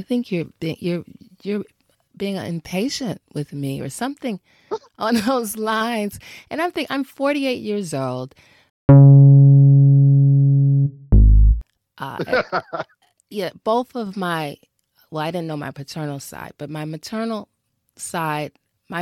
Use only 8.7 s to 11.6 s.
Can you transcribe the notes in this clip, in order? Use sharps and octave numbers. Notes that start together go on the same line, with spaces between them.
C#3
G#1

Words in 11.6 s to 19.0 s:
Uh, yeah, both of my well, I didn't know my paternal side, but my maternal side, my